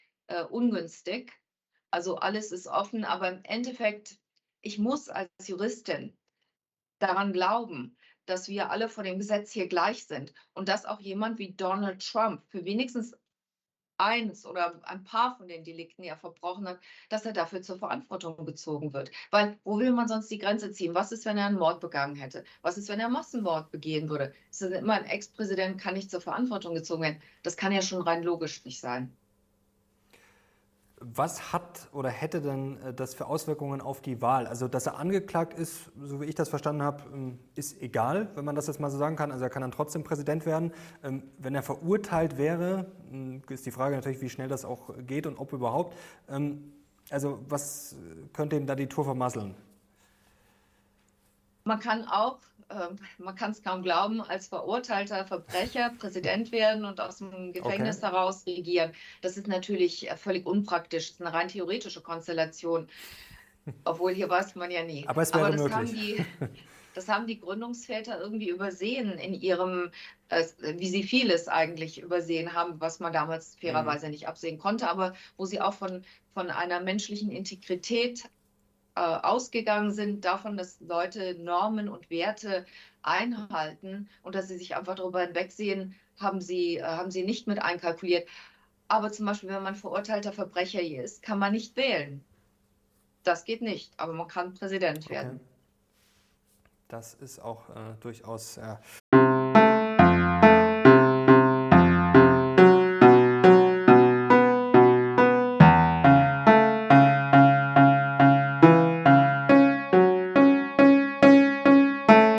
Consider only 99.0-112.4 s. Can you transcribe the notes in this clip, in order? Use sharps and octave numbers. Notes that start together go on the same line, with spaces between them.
C3
A3
F2
A3
C3
C3
F2
C3
F#3
B2
F#3
B2
B3
B2
B3
E2
C#3
A3
C#3
C#3
C#3
C#3
E3
C#3
C#4
F#3
C#4
C#4
C#4
C#4
A3